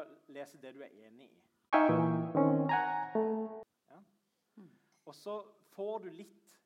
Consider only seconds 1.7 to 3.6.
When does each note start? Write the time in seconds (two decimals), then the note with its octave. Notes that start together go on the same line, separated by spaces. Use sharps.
1.73 D#4 E5 F5 G5 G#5 C#6
1.89 A#2 E3
2.35 D#3 C4 C#4
2.69 F#5 G#5 A#5
3.15 A3